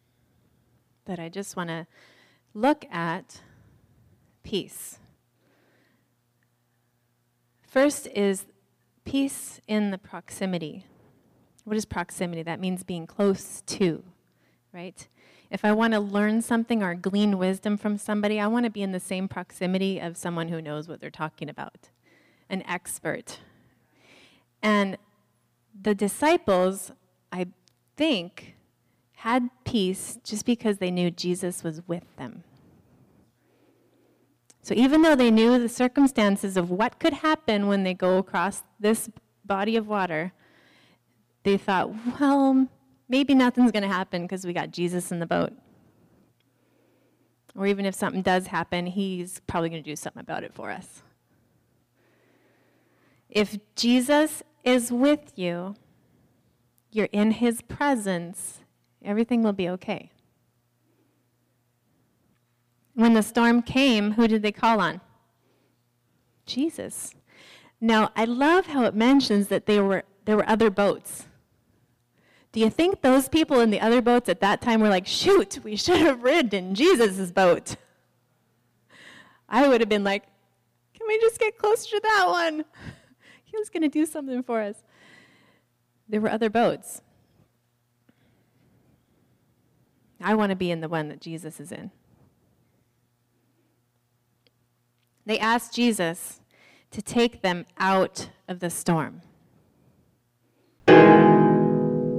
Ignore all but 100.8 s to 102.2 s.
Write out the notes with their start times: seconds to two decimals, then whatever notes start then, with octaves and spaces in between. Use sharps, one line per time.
100.88 B2 D#3 E3 G#3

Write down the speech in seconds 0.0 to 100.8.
that I just want to look at peace. First is peace in the proximity. What is proximity? That means being close to, right? If I want to learn something or glean wisdom from somebody, I want to be in the same proximity of someone who knows what they're talking about, an expert. And the disciples, I think, had peace just because they knew Jesus was with them. So even though they knew the circumstances of what could happen when they go across this body of water, they thought, well, maybe nothing's going to happen because we got Jesus in the boat. Or even if something does happen, he's probably going to do something about it for us. If Jesus is with you, you're in his presence, Everything will be okay. When the storm came, who did they call on? Jesus. Now, I love how it mentions that there were, there were other boats. Do you think those people in the other boats at that time were like, shoot, we should have ridden in Jesus' boat? I would have been like, can we just get closer to that one? He was going to do something for us. There were other boats. I want to be in the one that Jesus is in. They asked Jesus to take them out of the storm.